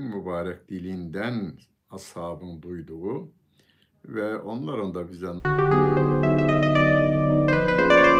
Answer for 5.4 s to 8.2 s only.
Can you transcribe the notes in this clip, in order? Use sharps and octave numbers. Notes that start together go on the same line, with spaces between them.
D3 F#4
G4
F#3 B3 D#4 G#4
D3 C5
F#3 B3 D#4 E5
E5
D3 D#5
D#5
F#3 B3 D#4 D5
D3
F#3 B3 D#4
C5
F3 B4
B4
A#3 C#4 F4 G#4 C5
D5
C#5
C5